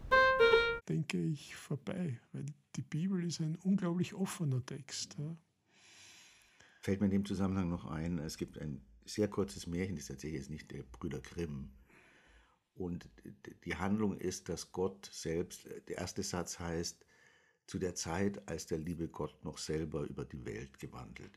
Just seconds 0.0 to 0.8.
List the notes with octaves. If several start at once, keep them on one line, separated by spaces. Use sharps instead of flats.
C5
A#4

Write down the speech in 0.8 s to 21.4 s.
denke ich, vorbei, weil die Bibel ist ein unglaublich offener Text. Ja. Fällt mir in dem Zusammenhang noch ein, es gibt ein sehr kurzes Märchen, das tatsächlich ist nicht der Brüder Grimm. Und die Handlung ist, dass Gott selbst, der erste Satz heißt, zu der Zeit, als der liebe Gott noch selber über die Welt gewandelt